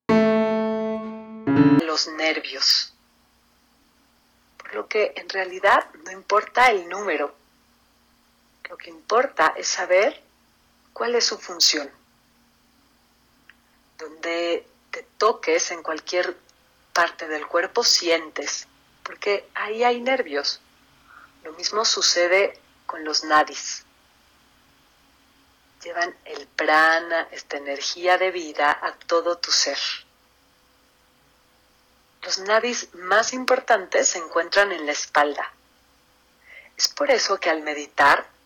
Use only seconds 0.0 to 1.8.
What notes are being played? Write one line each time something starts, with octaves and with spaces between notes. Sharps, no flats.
A3
C#3
D3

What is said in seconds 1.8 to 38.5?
los nervios. Por lo que en realidad no importa el número. Lo que importa es saber cuál es su función. Donde te toques en cualquier parte del cuerpo, sientes, porque ahí hay nervios. Lo mismo sucede con los nadis. Llevan el prana, esta energía de vida, a todo tu ser. Los nadis más importantes se encuentran en la espalda. Es por eso que al meditar